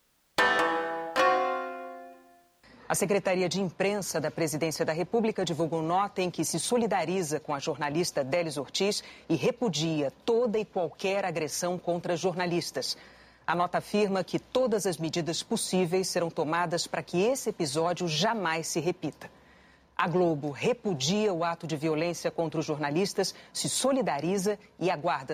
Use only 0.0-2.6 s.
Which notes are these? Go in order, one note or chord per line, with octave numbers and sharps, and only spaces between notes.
G3 A3 B3
E3
C4 F4 F#4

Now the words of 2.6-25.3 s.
A Secretaria de Imprensa da Presidência da República divulgou nota em que se solidariza com a jornalista Délis Ortiz e repudia toda e qualquer agressão contra jornalistas. A nota afirma que todas as medidas possíveis serão tomadas para que esse episódio jamais se repita. A Globo repudia o ato de violência contra os jornalistas, se solidariza e aguarda